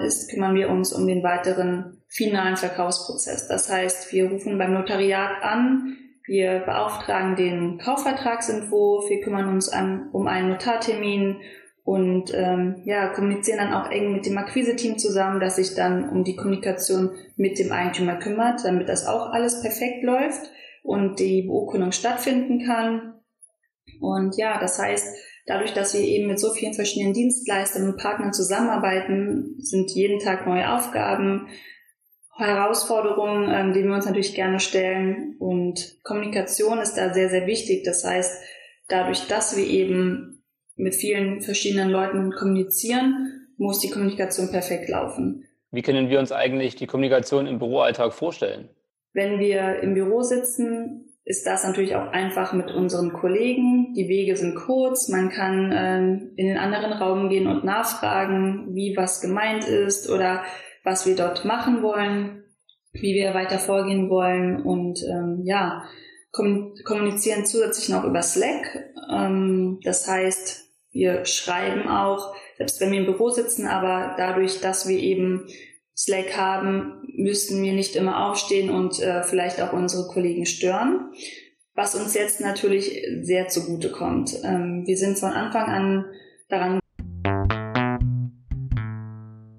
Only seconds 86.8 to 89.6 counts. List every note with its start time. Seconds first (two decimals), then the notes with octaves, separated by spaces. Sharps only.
86.99 F2
87.25 G2
87.45 G2
87.50 A2
87.75 B2
88.01 B2
88.51 C3
88.72 B2
88.76 A2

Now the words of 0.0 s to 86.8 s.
ist, kümmern wir uns um den weiteren finalen Verkaufsprozess. Das heißt, wir rufen beim Notariat an, wir beauftragen den Kaufvertragsentwurf, wir kümmern uns an, um einen Notartermin und ähm, ja, kommunizieren dann auch eng mit dem Akquise-Team zusammen, das sich dann um die Kommunikation mit dem Eigentümer kümmert, damit das auch alles perfekt läuft und die Beurkundung stattfinden kann. Und ja, das heißt, Dadurch, dass wir eben mit so vielen verschiedenen Dienstleistern und Partnern zusammenarbeiten, sind jeden Tag neue Aufgaben, Herausforderungen, ähm, die wir uns natürlich gerne stellen. Und Kommunikation ist da sehr, sehr wichtig. Das heißt, dadurch, dass wir eben mit vielen verschiedenen Leuten kommunizieren, muss die Kommunikation perfekt laufen. Wie können wir uns eigentlich die Kommunikation im Büroalltag vorstellen? Wenn wir im Büro sitzen, ist das natürlich auch einfach mit unseren Kollegen. Die Wege sind kurz, man kann ähm, in den anderen Raum gehen und nachfragen, wie was gemeint ist oder was wir dort machen wollen, wie wir weiter vorgehen wollen und ähm, ja, kommunizieren zusätzlich noch über Slack. Ähm, das heißt, wir schreiben auch, selbst wenn wir im Büro sitzen, aber dadurch, dass wir eben Slack haben, müssten wir nicht immer aufstehen und äh, vielleicht auch unsere Kollegen stören, was uns jetzt natürlich sehr zugute kommt. Ähm, wir sind von Anfang an daran